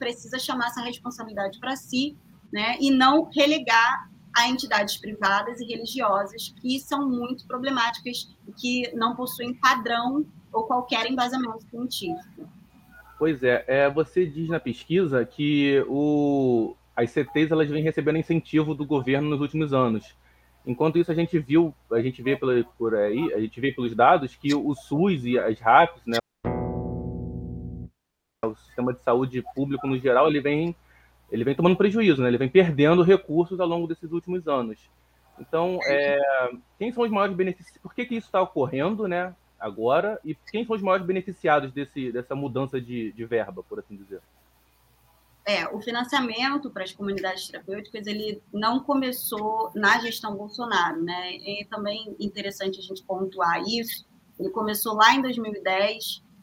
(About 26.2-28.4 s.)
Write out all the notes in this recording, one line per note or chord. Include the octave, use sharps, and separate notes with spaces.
A#1 E2 B2